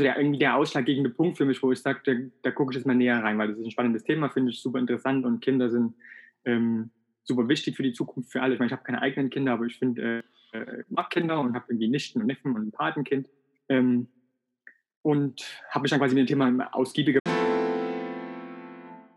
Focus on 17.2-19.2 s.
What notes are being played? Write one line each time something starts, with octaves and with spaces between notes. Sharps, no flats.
F3 A3 B3 C4 E4 A4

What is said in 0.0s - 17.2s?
so der, irgendwie der ausschlaggebende Punkt für mich, wo ich sage, da, da gucke ich jetzt mal näher rein, weil das ist ein spannendes Thema, finde ich super interessant und Kinder sind ähm, super wichtig für die Zukunft für alle. Ich meine, ich habe keine eigenen Kinder, aber ich finde, äh, äh, mag Kinder und habe irgendwie Nichten und Neffen und ein Patenkind. Ähm, und habe mich dann quasi mit dem Thema ausgiebiger